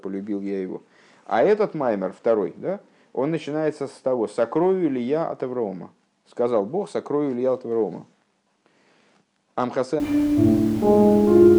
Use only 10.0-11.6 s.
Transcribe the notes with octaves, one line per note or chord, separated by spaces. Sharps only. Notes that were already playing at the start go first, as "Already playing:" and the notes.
Already playing: D4
A2
G#3
F4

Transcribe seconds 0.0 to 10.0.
полюбил я его. А этот маймер, второй, да, он начинается с того, сокрою ли я от Аврома. Сказал Бог, сокрою ли я от Аврома. Амхасе